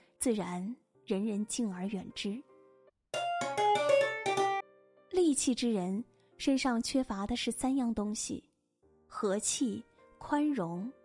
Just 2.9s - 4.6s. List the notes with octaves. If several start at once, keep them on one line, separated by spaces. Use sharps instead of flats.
F5
C#4
G#4
D4
C#5
A4
G4
G4